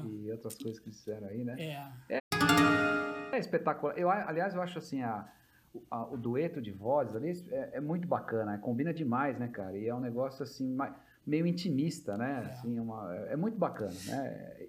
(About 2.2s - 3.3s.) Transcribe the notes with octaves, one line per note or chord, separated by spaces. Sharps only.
G#4
D4
F5
D#5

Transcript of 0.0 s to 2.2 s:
É. E outras coisas que fizeram aí, né? É.